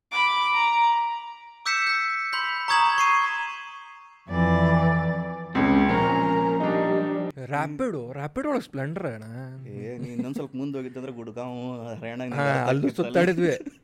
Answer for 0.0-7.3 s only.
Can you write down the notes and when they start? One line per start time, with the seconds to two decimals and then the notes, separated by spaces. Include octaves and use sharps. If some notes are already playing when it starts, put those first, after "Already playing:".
0.11 B5 D6
0.53 A#5
1.66 D6 E6 G6 B6 C#7 E7
1.87 G6 B6
2.33 B5 C6 G6 B6
2.68 A#5 C#6 D#6 G#6 E7 F#7
2.98 C#6 C7 D#7
4.28 F2 E3 D5
5.55 C#2 C4 C#4
5.89 A#2 F3 C#4 A#4 C5 A#5
6.60 G3 D4 D#4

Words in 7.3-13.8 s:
ರ್ಯಾಪಿಡು ರ್ಯಾಪಿಡ್ ಒಳಗೆ ಸ್ಪ್ಲೆಂಡರ್ ಅಣ್ಣ. ಏ ನೀ ಇನ್ನೊಂದ್ ಸ್ವಲ್ಪ ಮುಂದೆ ಹೋಗಿದ್ದಂದ್ರೆ ಗುಡ್ಗಾಂವ್ ಹರಿಯಾಣ ಅಲ್ಲಿ ಸುತ್ತಾಡಿದ್ವಿ.